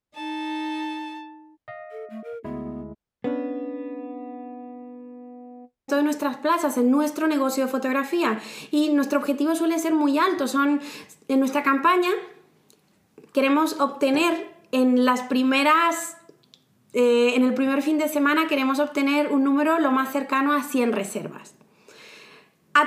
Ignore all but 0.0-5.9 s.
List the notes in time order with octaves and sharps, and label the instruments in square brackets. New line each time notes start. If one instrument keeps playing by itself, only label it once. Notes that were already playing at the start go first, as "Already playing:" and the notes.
[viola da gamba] D#4 [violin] A5
[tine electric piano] D#5 F5
[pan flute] A4
A3
A#4
[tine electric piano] D2 G#3 E4 [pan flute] B3
[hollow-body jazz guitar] B3 C#4 D4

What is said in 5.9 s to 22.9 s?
de nuestras plazas en nuestro negocio de fotografía. Y nuestro objetivo suele ser muy alto. Son, en nuestra campaña queremos obtener en las primeras eh, en el primer fin de semana queremos obtener un número lo más cercano a 100 reservas. A